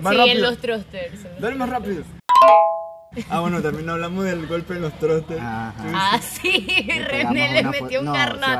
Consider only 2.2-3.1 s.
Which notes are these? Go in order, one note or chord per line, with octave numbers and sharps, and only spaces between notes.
B5
C6
E5
G#5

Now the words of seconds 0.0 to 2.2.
Más sí, rápido. en los thrusters. Dale más rápido.